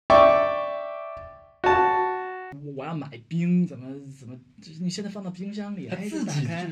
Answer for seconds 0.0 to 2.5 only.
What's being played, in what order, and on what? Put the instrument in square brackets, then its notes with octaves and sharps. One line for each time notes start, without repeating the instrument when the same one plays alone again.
[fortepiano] D5 E5 G5 C#6 D6
F#4 A5